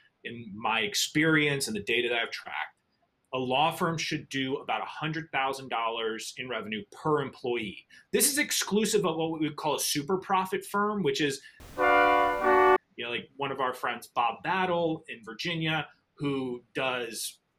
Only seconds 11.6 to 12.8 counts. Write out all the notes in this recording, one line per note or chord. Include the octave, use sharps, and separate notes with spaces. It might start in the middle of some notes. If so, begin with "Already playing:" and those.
D4 F#4 B4 D5 F5
A#3 D4 F#4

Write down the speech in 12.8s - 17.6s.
you know, like one of our friends, Bob Battle in Virginia, who does